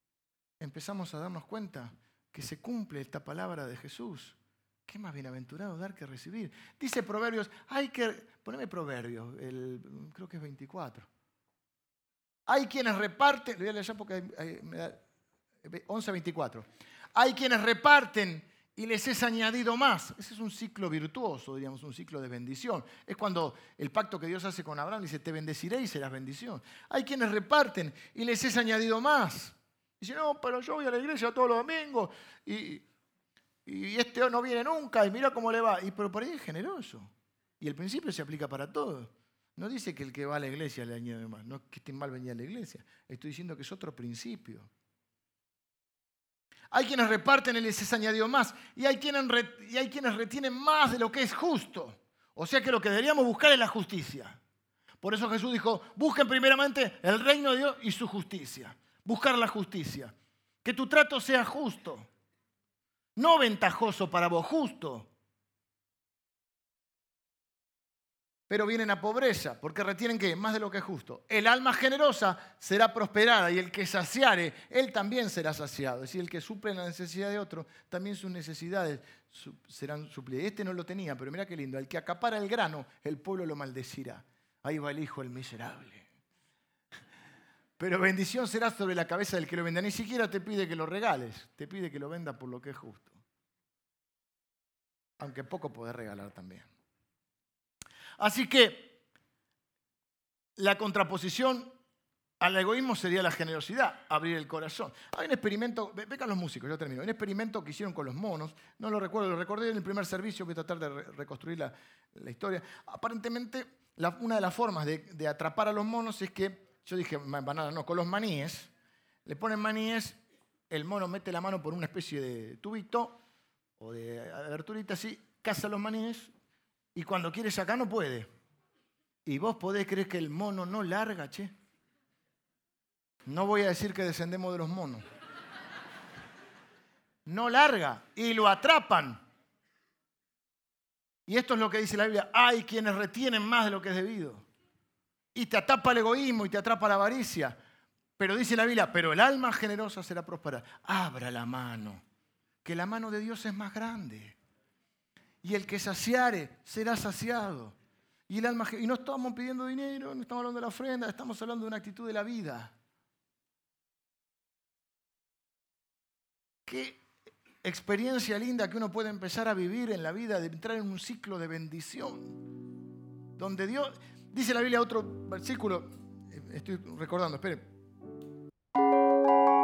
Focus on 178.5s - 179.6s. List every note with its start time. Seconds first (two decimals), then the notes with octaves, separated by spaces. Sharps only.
178.75 C#4 F#5 B5
178.78 G#4
178.92 C#5
179.10 C#5
179.25 G#5
179.28 F#5 B5
179.47 G#5 C#6